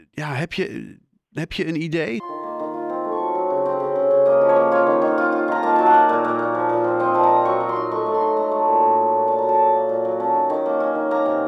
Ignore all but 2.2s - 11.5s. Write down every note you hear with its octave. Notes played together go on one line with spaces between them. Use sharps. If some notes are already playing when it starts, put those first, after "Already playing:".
Already playing: F4 C6
D#3
A#3
D#3
F4
C4
A3
C#6
F#3
F#3
C#3
C4
C#3
C#3
C#3
A#3 D#5
F3
C#5
A#3
F4 C#5
D#3
D#3
F4
F4
D#3 A#5
A#3 A5
F#3 A5
F#5
A#3
A#2
A#2
A#2
F3
A#2
C4
C4 D#5
A#2 A5
A#5
A#2
F#3 C#6
F#3
C6
D#4
A3 C#6
A3
C6
D#4
A3 A#5
A3
A#2
A#2
A3
A#2
A#2 A5
F#3 A#5
A5
F#3
A#3
A#2
F#3
C#4 A5
D#3
D#3
A#3
C#4
D#3
A#3 A#5
C3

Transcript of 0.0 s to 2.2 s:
ja, heb je, heb je een idee?